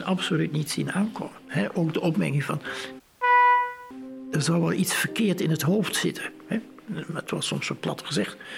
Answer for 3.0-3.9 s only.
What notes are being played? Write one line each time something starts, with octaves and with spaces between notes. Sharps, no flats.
B4